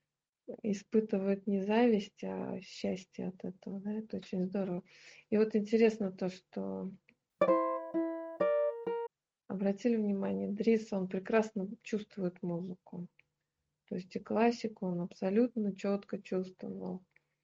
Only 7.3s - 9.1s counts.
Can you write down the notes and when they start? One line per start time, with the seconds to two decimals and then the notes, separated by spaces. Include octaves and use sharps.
7.41 D5
7.47 E4 C5
7.94 E4
8.40 A#4 D5
8.87 A#4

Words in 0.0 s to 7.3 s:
испытывают не зависть, а счастье от этого. Да? Это очень здорово. И вот интересно то, что